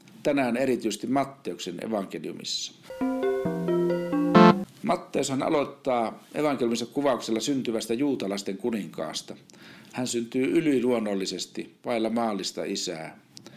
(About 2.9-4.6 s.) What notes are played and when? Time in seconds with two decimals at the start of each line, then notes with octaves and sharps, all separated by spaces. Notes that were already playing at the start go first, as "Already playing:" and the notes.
Already playing: C5
3.01 C4
3.23 G4
3.45 F3
3.68 F4
3.90 C5
4.13 D4
4.35 F3 G3 A3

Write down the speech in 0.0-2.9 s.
Tänään erityisesti Matteuksen evankeliumissa.